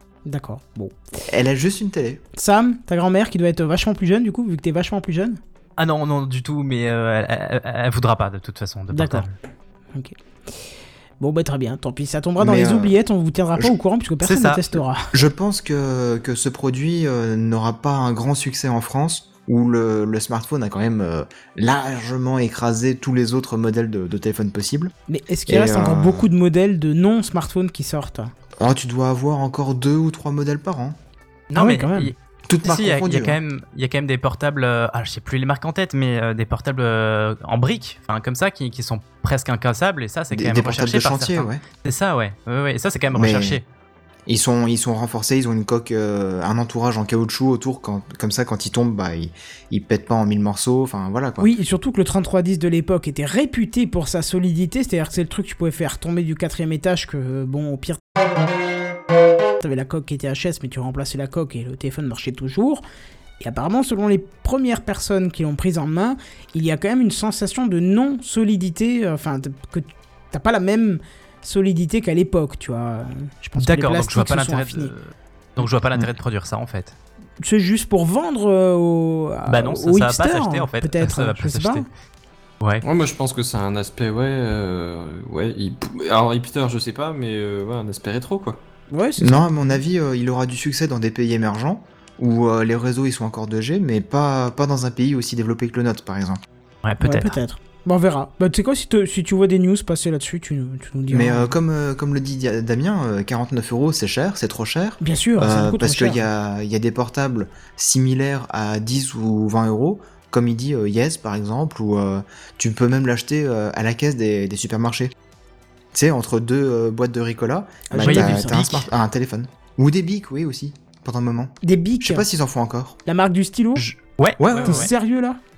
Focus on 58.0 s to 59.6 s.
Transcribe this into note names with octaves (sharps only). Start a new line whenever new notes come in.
F#3
F3
D#3
F3
E3
G#3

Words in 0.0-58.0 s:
D'accord, bon. Elle a juste une télé. Sam, ta grand-mère, qui doit être vachement plus jeune, du coup, vu que t'es vachement plus jeune? Ah non, non, du tout, mais euh, elle, elle- elle voudra pas de toute façon. de D'accord. portable. Bon, bah très bien, tant pis, ça tombera dans Mais, les euh, oubliettes, on vous tiendra pas je- au courant, puisque personne ne testera. Je pense que, que ce produit euh, n'aura pas un grand succès en France, où le, le smartphone a quand même euh, largement écrasé tous les autres modèles de, de téléphone possibles. Mais est-ce qu'il reste encore beaucoup de modèles de non-smartphones qui sortent? Oh, tu dois avoir encore deux ou trois modèles par an. Non, Ah oui, mais quand même. Il- Toutes si, marques si, il y, a- y quand même, il y a quand même des portables. euh, ah, je sais plus les marques en tête, mais euh, des portables euh, en briques, enfin comme ça, qui, qui sont presque incassables. Et ça, c'est quand Des, même des portables recherché de par chantier, certains. ouais. C'est ça, ouais. ouais, ouais. Et ça, c'est quand même Mais- recherché. Ils sont, ils sont renforcés, ils ont une coque, euh, un entourage en caoutchouc autour, quand, comme ça, quand ils tombent, bah, ils, ils pètent pas en mille morceaux, enfin voilà quoi. Oui, et surtout que le 3310 de l'époque était réputé pour sa solidité, c'est-à-dire que c'est le truc que tu pouvais faire tomber du quatrième étage, que bon, au pire,